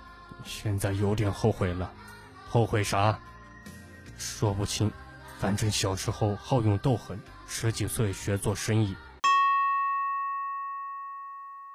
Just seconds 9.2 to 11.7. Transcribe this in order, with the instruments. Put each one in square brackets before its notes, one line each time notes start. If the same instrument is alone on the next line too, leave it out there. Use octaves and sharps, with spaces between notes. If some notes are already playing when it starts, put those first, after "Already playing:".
[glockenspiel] C#6 A#6 E7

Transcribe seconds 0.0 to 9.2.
现在有点后悔了。后悔啥？说不清。反正小时候好勇斗狠，十几岁学做生意，